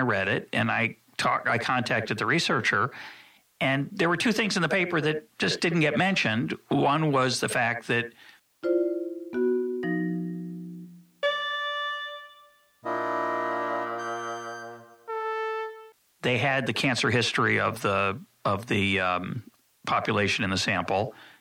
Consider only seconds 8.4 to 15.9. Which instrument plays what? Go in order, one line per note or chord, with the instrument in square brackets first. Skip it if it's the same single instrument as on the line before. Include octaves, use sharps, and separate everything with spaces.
[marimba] E4 F4 C5 D5
B3 F#4
F3 D#4 A#6
[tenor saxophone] D5
[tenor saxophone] A#2 [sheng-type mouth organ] D4 E4 D#5
[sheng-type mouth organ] G6
[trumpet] A4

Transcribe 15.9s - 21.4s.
they had the cancer history of the of the um, population in the sample.